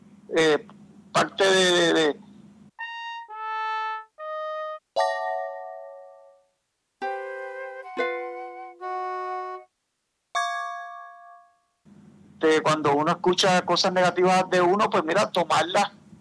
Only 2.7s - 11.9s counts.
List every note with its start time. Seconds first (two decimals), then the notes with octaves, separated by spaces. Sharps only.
2.80 A#5
3.30 A4
4.20 D#5
4.96 C#5 E5 F#5 A5 D6 A#6
7.02 G4 B4 C5 G5
7.84 F#5 C6
7.97 F4 B4 F5
8.81 F#4 D#5 F#5
10.35 F5 C#6 D6 G#6